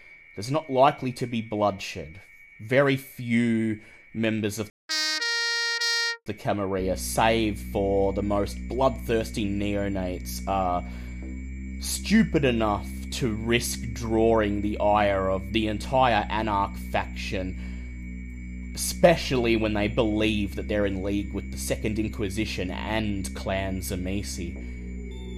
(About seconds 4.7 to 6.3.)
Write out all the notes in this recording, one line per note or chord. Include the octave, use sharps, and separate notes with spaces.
D#4
A#4
A#4